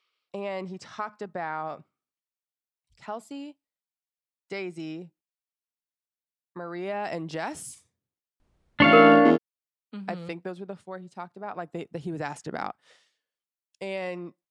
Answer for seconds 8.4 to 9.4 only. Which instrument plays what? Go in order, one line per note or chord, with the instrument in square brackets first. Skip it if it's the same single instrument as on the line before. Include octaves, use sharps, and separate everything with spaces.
[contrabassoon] A1 [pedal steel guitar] D4 C#5 F5
[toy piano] A#4
[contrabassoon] E2